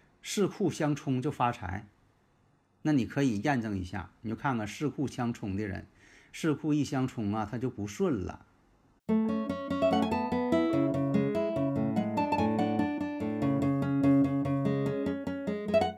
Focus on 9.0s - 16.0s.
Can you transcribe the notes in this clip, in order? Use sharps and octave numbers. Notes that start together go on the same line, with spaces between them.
A3
C#4
C#4
C#4
E5
A3 F#5
G#5
B3 A5
B3
E4
C#3
C#3
G#3
E4
C#3
A2
G#3 F#5
D4 A5
A5
A2 G#5
D4 F#5
D4
D4
A2
C#3
C#3
C#4
C#3
C#3
C#3
G#3
C#4
C#4
C#4
G#3
G#3
E5
F#5